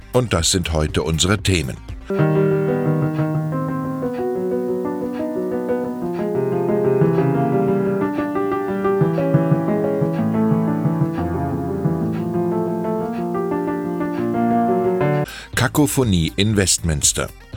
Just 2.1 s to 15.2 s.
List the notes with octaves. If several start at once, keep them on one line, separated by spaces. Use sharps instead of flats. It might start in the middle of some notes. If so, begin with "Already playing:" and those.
Already playing: G3
D#3
G3
G3
B3
D#3
D#3
D#3
D#3
C4
C4
C4
B3
F#4
F#3
B3
F#3
D4
B3
D#4
F#3
B3
B3
B3
F3
G#3
C3
F3
G#3
C3
E3
C#3
A#3
G3
G3
G3
D4
D4
G4
G4
G3
G4
E3
C#4
E3
E3
G#3
C#4
E3
A2
A3
E3
D4
E3
E3
F2
C#3
F2
G3
E3
A2
F3
F3
A3
A3
A3
A#3
F3
G4
D4
D4
F3
D4
A#2
A#3
A#3
F#3
F#3
D3